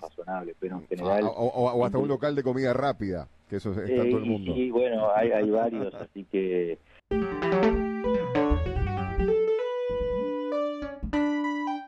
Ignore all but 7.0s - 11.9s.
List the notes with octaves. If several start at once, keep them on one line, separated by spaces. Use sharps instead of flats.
A3 G4
F#3
D3
E3 G4
F#3
A3
A3
A3 B4
G3
B2
D3 C#5
E2
E2 F#4
A2 G4
G2
F#4
F#2 G4
E3
F#3 G4
A4
A4
B4
E3
D3
F#3
D4
D5
C#4
C#4
D4 B5
B5
G5